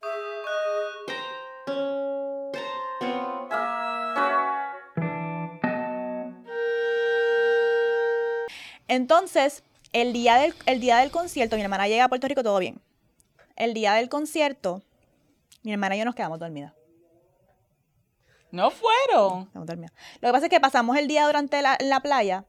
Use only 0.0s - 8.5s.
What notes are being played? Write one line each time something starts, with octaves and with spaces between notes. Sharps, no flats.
G#4 E5 C#6 D#6 G6
D#5 C#6 F#6
C5 G5 A#5
C#4
C5 A5 A#5
B3 C4 F4 C#5
A#3 E5 F5 G#5
C#4 F#4 B4
E3 D4
F#3 B3 D#5 A5
A#4 G5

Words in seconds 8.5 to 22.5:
Entonces, el día, del, el día del concierto, mi hermana llega a Puerto Rico, todo bien. El día del concierto, mi hermana y yo nos quedamos dormidas. No fueron. Lo que pasa es que pasamos el día durante la, la playa.